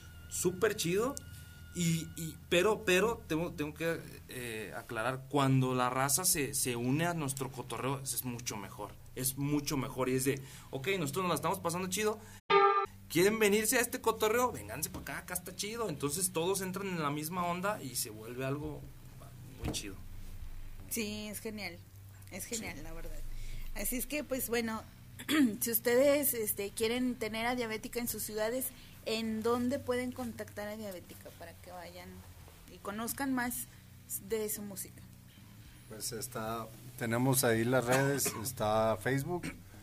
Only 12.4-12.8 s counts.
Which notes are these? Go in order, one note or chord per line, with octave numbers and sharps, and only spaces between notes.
G4 A4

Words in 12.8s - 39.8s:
¿Quieren venirse a este cotorreo? Vénganse para acá, acá está chido. Entonces todos entran en la misma onda y se vuelve algo muy chido. Sí, es genial. Es genial, la verdad. Así es que, pues bueno, si ustedes este, quieren tener a Diabética en sus ciudades, ¿en dónde pueden contactar a Diabética para que vayan y conozcan más de su música? Pues está, tenemos ahí las redes, está Facebook,